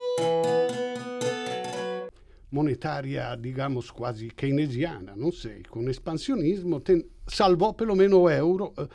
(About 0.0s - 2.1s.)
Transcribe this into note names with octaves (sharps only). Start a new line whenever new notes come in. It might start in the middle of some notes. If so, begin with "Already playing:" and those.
Already playing: B4
E3
B3
B3
B3
B3 A4
F#3
A4
F#3 B4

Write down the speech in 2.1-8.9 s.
monetária, digamos, quase keynesiana, não sei, com expansionismo, tem, salvou pelo menos o euro.